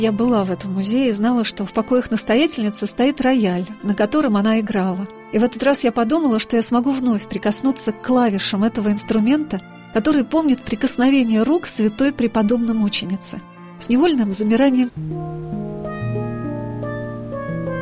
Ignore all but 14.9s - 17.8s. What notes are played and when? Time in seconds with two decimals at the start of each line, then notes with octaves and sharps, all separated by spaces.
14.97 D#3
15.11 F4
15.52 G#3
15.85 D#5
16.01 A#2
16.15 G#4
16.44 D4
16.83 D5
17.32 C#5
17.48 E3
17.67 C5